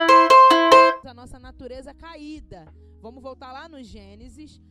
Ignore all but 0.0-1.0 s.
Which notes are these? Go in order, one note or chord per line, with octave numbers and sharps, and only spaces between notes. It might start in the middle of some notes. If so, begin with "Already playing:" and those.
Already playing: E4
C5
C5
E4
C5